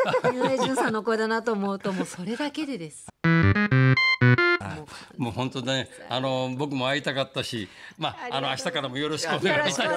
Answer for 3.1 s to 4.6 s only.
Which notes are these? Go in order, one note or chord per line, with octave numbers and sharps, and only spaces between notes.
E3
G2
G#3
C3
C6
B2
F4